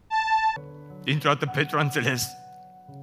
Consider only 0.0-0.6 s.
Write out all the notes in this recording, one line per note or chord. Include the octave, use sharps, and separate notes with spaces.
A5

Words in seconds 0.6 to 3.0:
Dintr-o dată Petru a înțeles